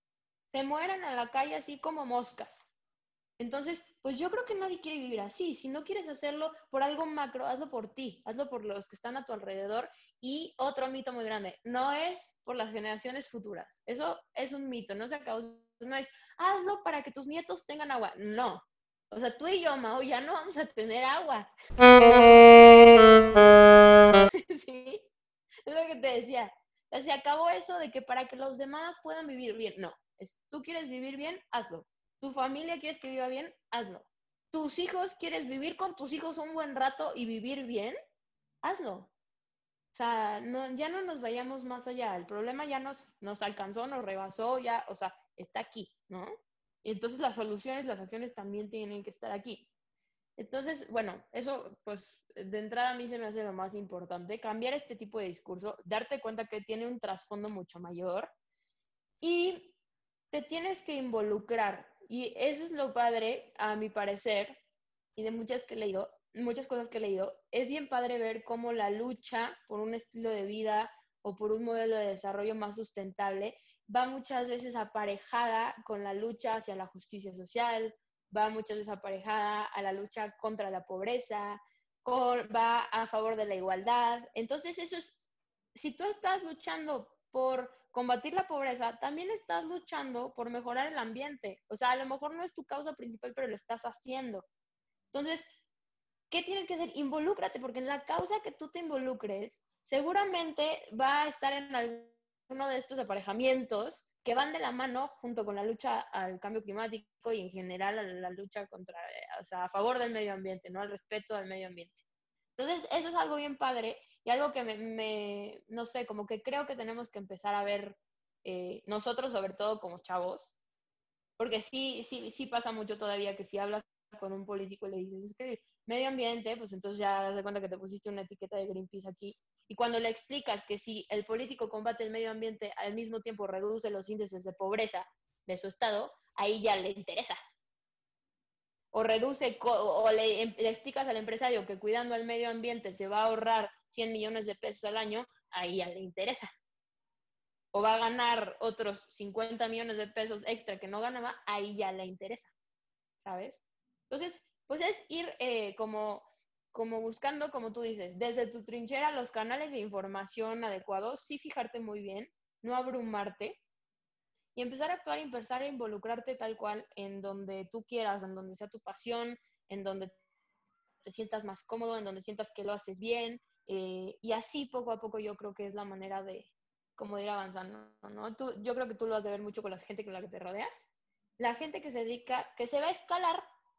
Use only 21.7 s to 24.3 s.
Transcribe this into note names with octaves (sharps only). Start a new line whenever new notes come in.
B3
A#3
B3
A#3
A#3
A3
G#3
G3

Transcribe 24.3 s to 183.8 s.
¿sí? Es lo que te decía. se acabó eso de que para que los demás puedan vivir bien. No, es, tú quieres vivir bien, hazlo. Tu familia quieres que viva bien, hazlo. Tus hijos quieres vivir con tus hijos un buen rato y vivir bien, hazlo. O sea, ya no nos vayamos más allá. El problema ya nos, nos alcanzó, nos rebasó, ya, o sea, está aquí, ¿no? Y entonces las soluciones, las acciones también tienen que estar aquí. Entonces, bueno, eso pues de entrada a mí se me hace lo más importante, cambiar este tipo de discurso, darte cuenta que tiene un trasfondo mucho mayor y te tienes que involucrar. Y eso es lo padre, a mi parecer, y de muchas que he leído, muchas cosas que he leído, es bien padre ver cómo la lucha por un estilo de vida o por un modelo de desarrollo más sustentable va muchas veces aparejada con la lucha hacia la justicia social, va muchas veces aparejada a la lucha contra la pobreza, va a favor de la igualdad. Entonces, eso es, si tú estás luchando por combatir la pobreza, también estás luchando por mejorar el ambiente. O sea, a lo mejor no es tu causa principal, pero lo estás haciendo. Entonces, ¿qué tienes que hacer? Involúcrate, porque en la causa que tú te involucres, seguramente va a estar en alguno de estos aparejamientos que van de la mano junto con la lucha al cambio climático y en general a la lucha contra, o sea, a favor del medio ambiente, ¿no? Al respeto del medio ambiente. Entonces, eso es algo bien padre y algo que me, no sé, como que creo que tenemos que empezar a ver eh, nosotros, sobre todo como chavos, porque sí, sí, sí pasa mucho todavía que si hablas con un político y le dices, es que medio ambiente, pues entonces ya das de cuenta que te pusiste una etiqueta de Greenpeace aquí y cuando le explicas que si el político combate el medio ambiente, al mismo tiempo reduce los índices de pobreza de su estado, ahí ya le interesa. O reduce, o le, em, le explicas al empresario que cuidando el medio ambiente se va a ahorrar 100 millones de pesos al año, ahí ya le interesa. O va a ganar otros 50 millones de pesos extra que no ganaba, ahí ya le interesa. ¿Sabes? Entonces, pues es ir eh, como como buscando, como tú dices, desde tu trinchera los canales de información adecuados, sí fijarte muy bien, no abrumarte y empezar a actuar y empezar a involucrarte tal cual en donde tú quieras, en donde sea tu pasión, en donde te sientas más cómodo, en donde sientas que lo haces bien eh, y así poco a poco yo creo que es la manera de como ir avanzando, ¿no? Tú, yo creo que tú lo vas a ver mucho con la gente con la que te rodeas. La gente que se dedica, que se va a escalar